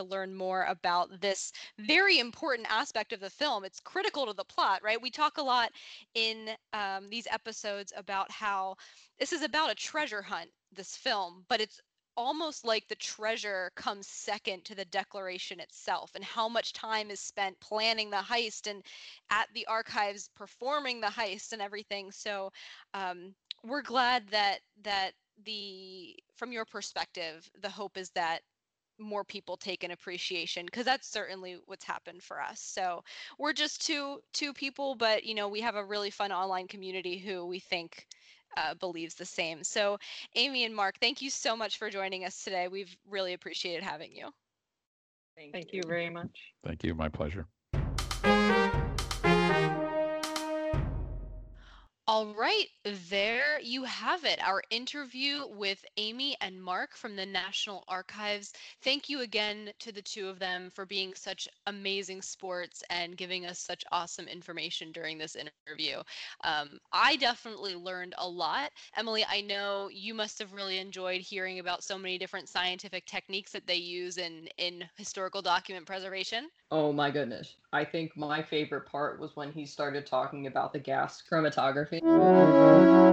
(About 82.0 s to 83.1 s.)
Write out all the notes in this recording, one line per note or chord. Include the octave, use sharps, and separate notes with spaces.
E2 E4
F#3 F#4
C#4 E4
D#3
D#3
F#3
F#3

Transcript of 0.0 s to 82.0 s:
learn more about this very important aspect of the film. It's critical to the plot right? We talk a lot in um, these episodes about how this is about a treasure hunt this film but it's almost like the treasure comes second to the declaration itself and how much time is spent planning the heist and at the archives performing the heist and everything. So um, we're glad that that the from your perspective the hope is that more people take an appreciation because that's certainly what's happened for us. So we're just two two people but you know we have a really fun online community who we think uh, believes the same. So amy and mark thank you so much for joining us today. We've really appreciated having you. Thank, thank you. you very much. Thank you. My pleasure All right, there you have it. Our interview with Amy and Mark from the National Archives. Thank you again to the two of them for being such amazing sports and giving us such awesome information during this interview. Um, I definitely learned a lot. Emily, I know you must have really enjoyed hearing about so many different scientific techniques that they use in, in historical document preservation. Oh my goodness. I think my favorite part was when he started talking about the gas chromatography.